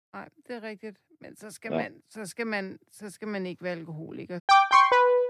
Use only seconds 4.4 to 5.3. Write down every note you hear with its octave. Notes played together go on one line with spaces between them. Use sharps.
G5 D6
G5 C6 C#6
B4